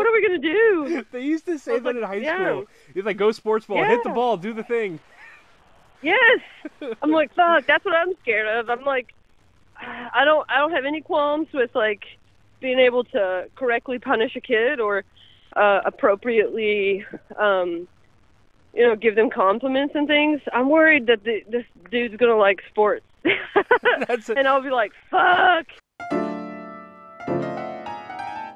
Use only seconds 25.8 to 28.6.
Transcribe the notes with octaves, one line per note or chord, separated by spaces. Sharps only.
F5
F#3 A3 D4 F4 D5 E5
F5
C#3 F3 A3 C4 F4 D5 E5
D#5 F5
E5 F#5
G#5 A#5
F#5
G5
G#5
A5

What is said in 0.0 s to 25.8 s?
What are we gonna do?" They used to say that like, in high yeah. school. He's like, go sports ball, hit the ball, do the thing. Yes. I'm like, fuck, that's what I'm scared of. I'm like, I don't, I don't have any qualms with like being able to correctly punish a kid or uh, appropriately, um, you know, give them compliments and things. I'm worried that the, this dude's gonna like sports, That's and I'll be like, fuck.